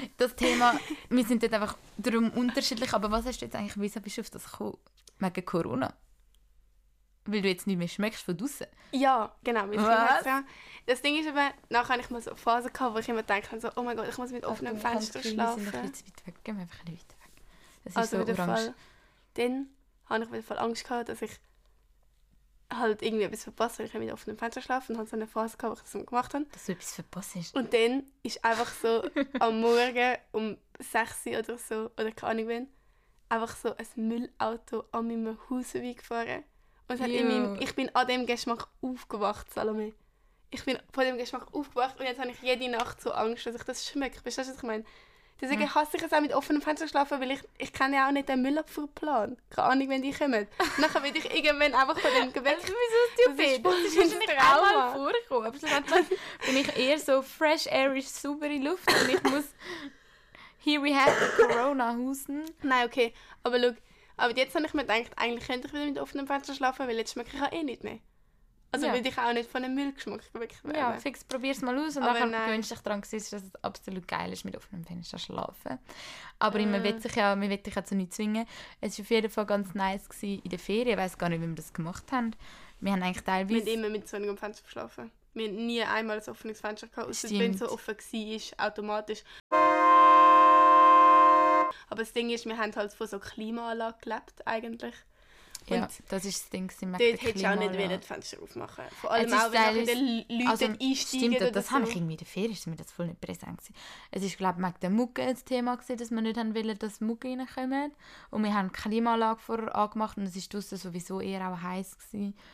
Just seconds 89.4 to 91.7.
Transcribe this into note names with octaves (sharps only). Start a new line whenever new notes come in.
D#4 F4 C5 D#5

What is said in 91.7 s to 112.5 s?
Aber das Ding ist, wir haben halt von so Klimaanlage gelebt, eigentlich. Ja, das ist das Ding dort hättest du auch nicht wollen, die Fenster aufmachen Vor allem auch, wenn die Leute Also, einsteigen stimmt, oder das so. habe ich irgendwie in der Ferien, ist mir das voll nicht präsent gewesen. Es ist, glaube ich, wegen der Mucke das Thema gewesen, dass wir nicht haben wollen, dass Mucke reinkommen. Und wir haben die Klimaanlage vorher angemacht und es war draussen sowieso eher auch heiß gewesen.